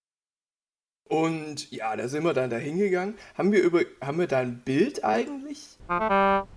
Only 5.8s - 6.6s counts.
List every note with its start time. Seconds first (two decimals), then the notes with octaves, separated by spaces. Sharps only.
5.90 F3
6.00 A3
6.10 G3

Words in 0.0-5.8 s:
Und ja, da sind wir dann da hingegangen. Haben wir über, haben wir da ein Bild eigentlich?